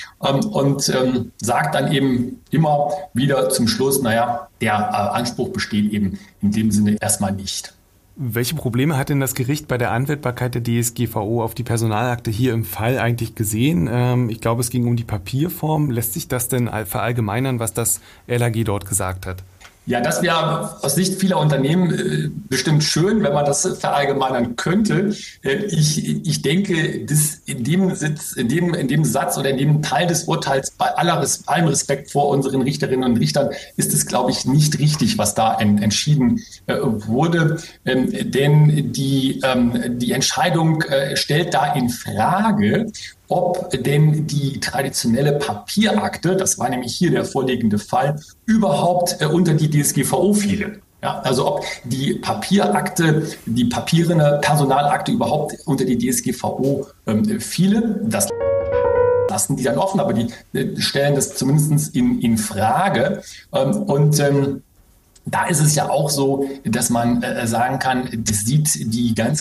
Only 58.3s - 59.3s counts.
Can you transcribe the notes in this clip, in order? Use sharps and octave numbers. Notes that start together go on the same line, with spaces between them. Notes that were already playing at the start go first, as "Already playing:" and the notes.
Already playing: A#4
C#5
C#5
B4
A#4
B4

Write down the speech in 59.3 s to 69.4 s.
lassen die dann offen, aber die äh, stellen das zumindest in, in Frage. Ähm, und ähm, da ist es ja auch so, dass man äh, sagen kann, das sieht die ganz,